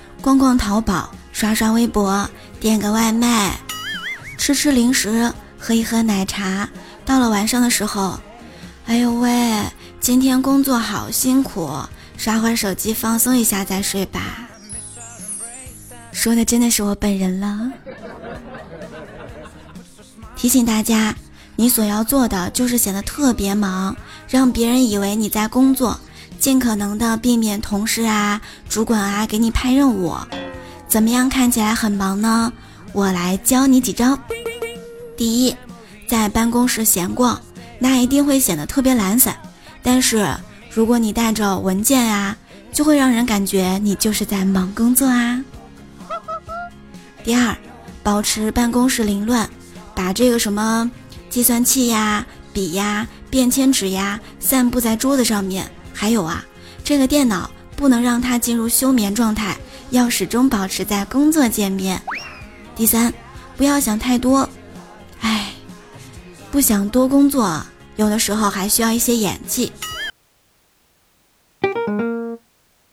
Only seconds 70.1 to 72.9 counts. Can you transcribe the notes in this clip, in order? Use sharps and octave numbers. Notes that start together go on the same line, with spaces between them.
G4
A#4
G#3
A#3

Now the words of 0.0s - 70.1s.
逛逛淘宝，刷刷微博，点个外卖，吃吃零食，喝一喝奶茶。到了晚上的时候，哎呦喂，今天工作好辛苦，刷会儿手机放松一下再睡吧。说的真的是我本人了。提醒大家。你所要做的就是显得特别忙，让别人以为你在工作，尽可能的避免同事啊、主管啊给你派任务。怎么样看起来很忙呢？我来教你几招。第一，在办公室闲逛，那一定会显得特别懒散。但是如果你带着文件啊，就会让人感觉你就是在忙工作啊。第二，保持办公室凌乱，把这个什么。计算器呀、笔呀、便签纸呀，散布在桌子上面。还有啊，这个电脑不能让它进入休眠状态，要始终保持在工作界面。第三，不要想太多。哎，不想多工作，有的时候还需要一些演技，